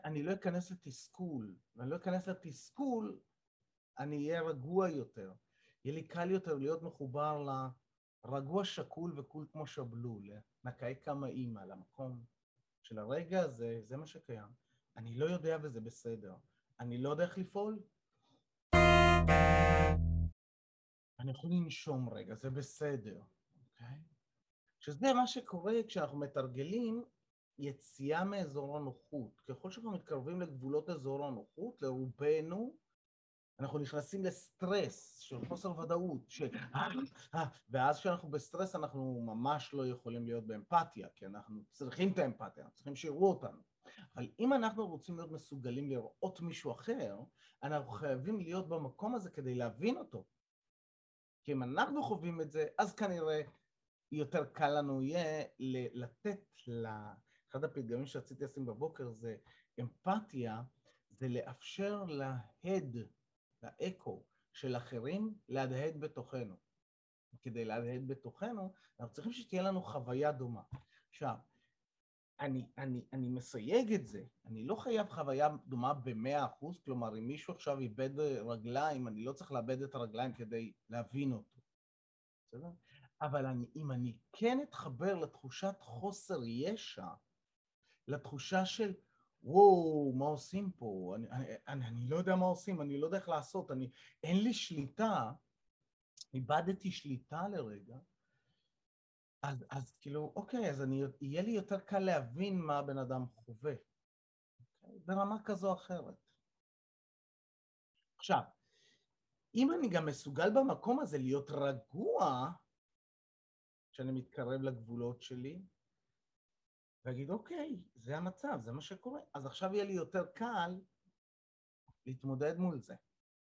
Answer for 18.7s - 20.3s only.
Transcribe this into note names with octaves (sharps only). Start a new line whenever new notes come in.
E1 E2 F4 D#5
D#3 F3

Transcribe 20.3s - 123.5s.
אני יכול לנשום רגע, זה בסדר, אוקיי? שזה מה שקורה כשאנחנו מתרגלים יציאה מאזור הנוחות. ככל שאנחנו מתקרבים לגבולות אזור הנוחות, לרובנו, אנחנו נכנסים לסטרס של חוסר ודאות, ש... ואז כשאנחנו בסטרס אנחנו ממש לא יכולים להיות באמפתיה, כי אנחנו צריכים את האמפתיה, אנחנו צריכים שיראו אותנו. אבל אם אנחנו רוצים להיות מסוגלים לראות מישהו אחר, אנחנו חייבים להיות במקום הזה כדי להבין אותו. כי אם אנחנו חווים את זה, אז כנראה יותר קל לנו יהיה לתת ל... אחד הפתגמים שרציתי לשים בבוקר זה אמפתיה, זה לאפשר להד, לאקו של אחרים, להדהד בתוכנו. כדי להדהד בתוכנו, אנחנו צריכים שתהיה לנו חוויה דומה. עכשיו, אני, אני, אני מסייג את זה, אני לא חייב חוויה דומה במאה אחוז, כלומר, אם מישהו עכשיו איבד רגליים, אני לא צריך לאבד את הרגליים כדי להבין אותו, בסדר? אבל אני, אם אני כן אתחבר לתחושת חוסר ישע, לתחושה של וואו, מה עושים פה? אני, אני, אני, אני לא יודע מה עושים, אני לא יודע איך לעשות, אני, אין לי שליטה, איבדתי שליטה לרגע, אז, אז כאילו, אוקיי, אז אני, יהיה לי יותר קל להבין מה הבן אדם חווה, אוקיי? ברמה כזו או אחרת. עכשיו, אם אני גם מסוגל במקום הזה להיות רגוע, כשאני מתקרב לגבולות שלי, ואגיד, אוקיי, זה המצב, זה מה שקורה, אז עכשיו יהיה לי יותר קל להתמודד מול זה.